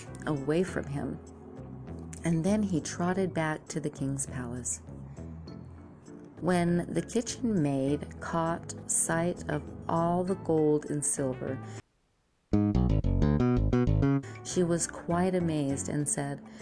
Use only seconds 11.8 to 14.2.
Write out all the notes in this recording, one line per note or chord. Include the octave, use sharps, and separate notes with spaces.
G#2
B1
G#1
F#1
D2
B2
G#1
B2
G#1
C#3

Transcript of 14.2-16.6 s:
she was quite amazed and said,